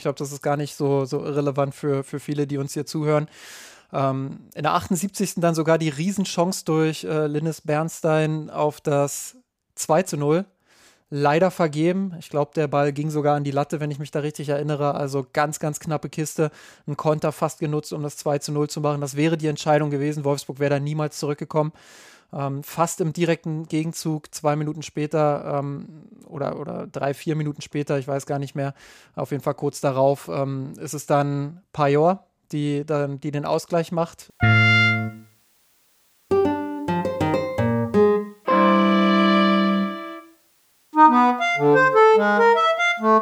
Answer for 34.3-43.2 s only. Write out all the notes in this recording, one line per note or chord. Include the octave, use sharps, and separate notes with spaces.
A2 F5
G4
D4
F3
C5
D#3
C5
A#2
G#3
G2 B2 E4 C5 D5
D#4
B3
F5
D3
C5
A4
G#3
A#4
E5
F5
A3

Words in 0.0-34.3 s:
Ich glaube, das ist gar nicht so, so irrelevant für, für viele, die uns hier zuhören. Ähm, in der 78. dann sogar die Riesenchance durch äh, Linus Bernstein auf das 2 zu 0. Leider vergeben. Ich glaube, der Ball ging sogar an die Latte, wenn ich mich da richtig erinnere. Also ganz, ganz knappe Kiste. Ein Konter fast genutzt, um das 2 zu 0 zu machen. Das wäre die Entscheidung gewesen. Wolfsburg wäre da niemals zurückgekommen ähm, fast im direkten Gegenzug, zwei Minuten später ähm, oder, oder drei, vier Minuten später, ich weiß gar nicht mehr, auf jeden Fall kurz darauf, ähm, ist es dann Pajor, die, die den Ausgleich macht